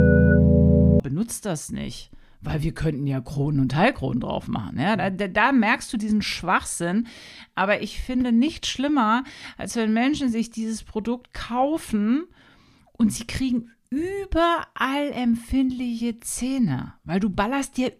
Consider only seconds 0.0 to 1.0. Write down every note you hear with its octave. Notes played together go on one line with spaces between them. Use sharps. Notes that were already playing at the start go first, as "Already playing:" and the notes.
Already playing: E2 C#3 E3 G3 B4